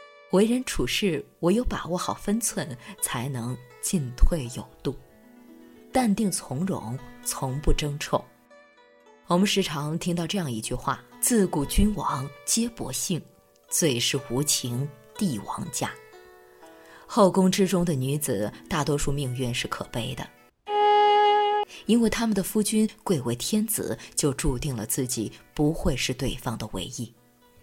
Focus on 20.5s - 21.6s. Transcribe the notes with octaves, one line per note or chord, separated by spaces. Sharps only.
G#4